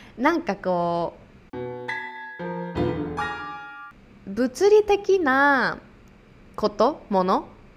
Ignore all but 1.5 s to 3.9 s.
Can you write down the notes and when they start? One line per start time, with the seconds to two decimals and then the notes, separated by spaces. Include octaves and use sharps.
1.53 B2
1.88 A5 G#6 B6
2.39 F3 A#4
2.75 E1 B1 D3 B3 F4
2.94 E1 D3
3.17 G#5 D6 F6 A#6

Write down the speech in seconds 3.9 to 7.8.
う物理的なこともの